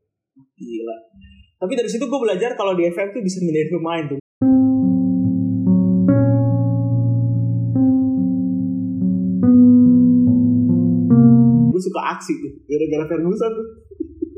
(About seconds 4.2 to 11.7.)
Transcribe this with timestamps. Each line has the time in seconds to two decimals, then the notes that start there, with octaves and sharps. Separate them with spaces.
4.41 A2 C4
4.83 F#3
5.25 A2
5.67 F#3
6.08 A#2 C#4
6.51 F3
6.92 A#2
7.35 F3
7.76 A2 C4
8.17 F#3
8.60 A2
9.01 F#3
9.43 A2 B3
9.86 F3
10.27 A2
10.69 F3
11.10 C3 A#3
11.53 E3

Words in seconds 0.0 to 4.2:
Gila. Tapi dari situ gue belajar kalau di FM tuh bisa mindahin pemain tuh.